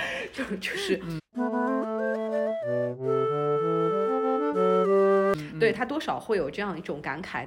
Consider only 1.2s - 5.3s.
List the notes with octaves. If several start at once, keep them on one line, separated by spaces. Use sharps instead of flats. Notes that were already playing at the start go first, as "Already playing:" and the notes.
A3 B3
B3
C4
A4
C5
E5
D5
E5
B2 D5
C3
A4
D3
E3
G3
C4
C4
D4
F#3 A4
G3 G4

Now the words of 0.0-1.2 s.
就 就是，